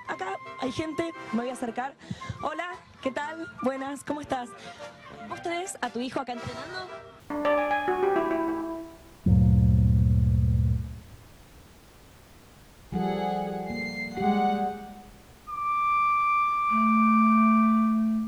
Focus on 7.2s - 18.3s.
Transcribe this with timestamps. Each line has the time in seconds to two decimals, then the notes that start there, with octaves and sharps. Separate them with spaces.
7.30 D4
7.45 D5
7.58 G#5
7.71 G#5
7.88 F#4
8.03 G4
8.16 E4
8.31 E4
8.48 E4
9.26 D2 G2 A#2 F#3
12.92 F3 G3 G#4 A4 F#5
13.70 A#3 C7
14.17 G3 G#3 G4 F#5
15.49 D6
16.70 A3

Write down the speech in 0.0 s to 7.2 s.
Acá hay gente, me voy a acercar. Hola, ¿qué tal? Buenas, ¿cómo estás? ¿Vos tenés a tu hijo acá entrenando?